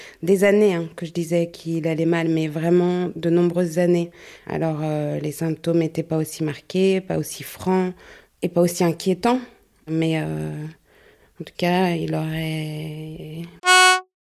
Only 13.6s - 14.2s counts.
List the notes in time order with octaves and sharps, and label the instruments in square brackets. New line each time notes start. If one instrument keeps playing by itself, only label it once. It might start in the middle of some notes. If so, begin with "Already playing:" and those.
[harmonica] F#4